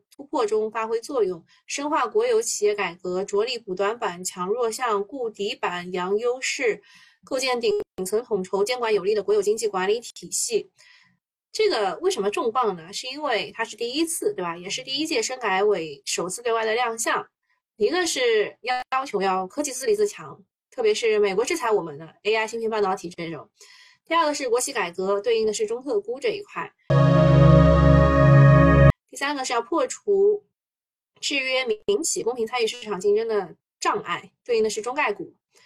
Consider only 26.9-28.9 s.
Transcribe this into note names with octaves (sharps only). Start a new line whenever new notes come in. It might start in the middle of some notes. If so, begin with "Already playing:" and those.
Already playing: C#2 C#3 E3 C#5 D#5
C#2 C#3 E3